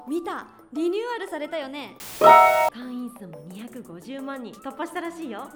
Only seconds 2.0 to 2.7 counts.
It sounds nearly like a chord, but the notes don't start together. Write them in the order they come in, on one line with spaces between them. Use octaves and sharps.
D#5 E5 A#5 F#5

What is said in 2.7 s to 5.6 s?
会員数も250万人突破したらしいよ。